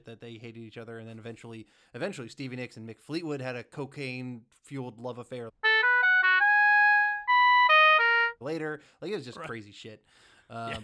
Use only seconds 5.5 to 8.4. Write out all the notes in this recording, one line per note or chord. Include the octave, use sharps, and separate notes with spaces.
A4
B4
F#5
F#4
G#5
B5
D#5
A#4